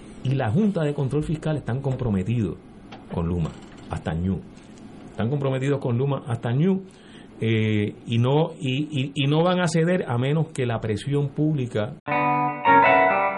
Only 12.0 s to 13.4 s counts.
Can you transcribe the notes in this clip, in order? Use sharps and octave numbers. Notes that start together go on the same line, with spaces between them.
D3 B3
C2 C#4 A#4 C#5 A#5
B4 E5 F#5
G3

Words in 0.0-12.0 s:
y la Junta de Control Fiscal están comprometidos con Luma, hasta Ñu. Están comprometidos con Luma hasta Ñu. eh, y no y, y- no van a ceder a menos que la presión pública